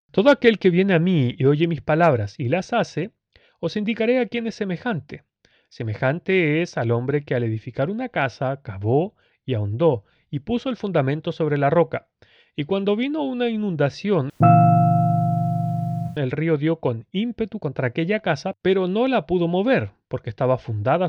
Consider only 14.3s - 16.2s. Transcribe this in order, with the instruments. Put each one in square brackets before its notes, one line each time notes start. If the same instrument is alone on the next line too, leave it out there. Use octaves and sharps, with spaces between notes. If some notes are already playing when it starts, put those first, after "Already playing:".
[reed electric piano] A#2 C#3 E3 F5 E6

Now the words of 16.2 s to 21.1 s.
el río dio con ímpetu contra aquella casa, pero no la pudo mover, porque estaba fundada